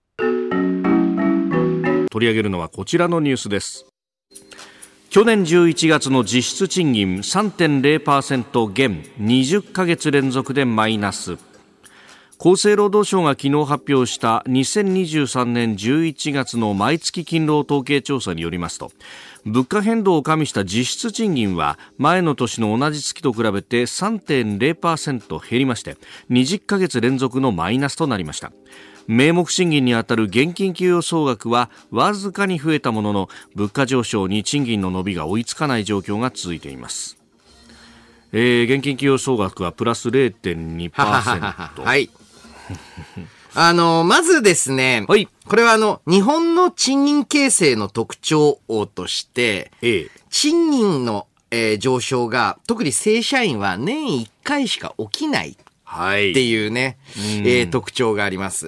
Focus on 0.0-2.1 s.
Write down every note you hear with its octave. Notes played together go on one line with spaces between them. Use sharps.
B3 F#4 A4
F#3 C#4 F#4
F#3 A3 C#4 E4 G4
G3 C#4 E4
E3 B3 F#4 B4
B3 D4 F#4 C#5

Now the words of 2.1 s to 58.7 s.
取り上げるのはこちらのニュースです。去年11月の実質賃金3.0%減20ヶ月連続でマイナス 厚生労働省が昨日発表した2023年11月の毎月勤労統計調査によりますと 物価変動を加味した実質賃金は前の年の同じ月と比べて3.0%減りまして 20ヶ月連続のマイナスとなりました 名目賃金にあたる現金給与総額はわずかに増えたものの物価上昇に賃金の伸びが追いつかない状況が続いています えー、現金給与総額はプラス0.2%。はい。あの、まずですね、はい、これはあの、日本の賃金形成の特徴 として、ええ、賃金の、えー、上昇が、特に正社員は年1回しか起きない。はい。っていうね、えー、特徴があります。